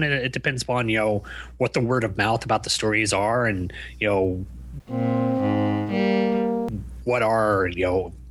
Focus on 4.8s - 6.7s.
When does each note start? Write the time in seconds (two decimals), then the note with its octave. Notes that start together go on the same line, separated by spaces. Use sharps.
4.90 A#2 C4
5.41 G#2
5.90 G3 A#3